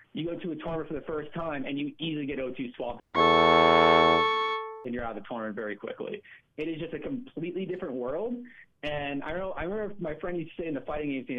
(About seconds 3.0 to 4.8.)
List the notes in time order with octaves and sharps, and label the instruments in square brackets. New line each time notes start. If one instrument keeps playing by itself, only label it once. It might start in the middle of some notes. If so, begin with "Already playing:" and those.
[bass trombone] E2 [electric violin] A4 C#6